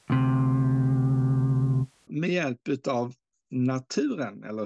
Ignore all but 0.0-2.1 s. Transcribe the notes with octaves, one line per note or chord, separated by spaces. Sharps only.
D2 C3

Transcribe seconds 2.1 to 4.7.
med hjälp av naturen, eller